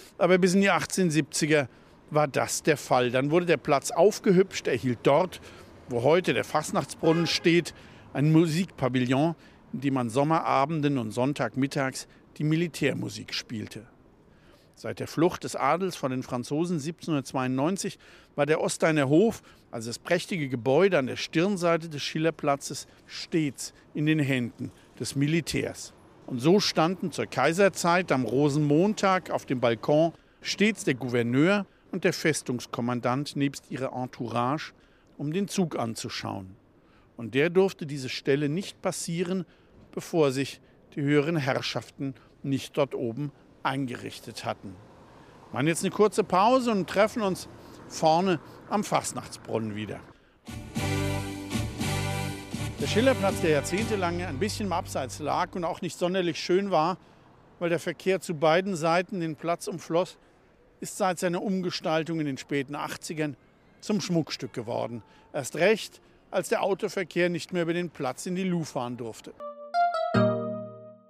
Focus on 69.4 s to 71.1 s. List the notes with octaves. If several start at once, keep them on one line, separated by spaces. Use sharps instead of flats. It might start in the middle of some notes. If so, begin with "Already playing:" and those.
Already playing: A#3 D5
F5
E5
A#2 G3 A#3 D#5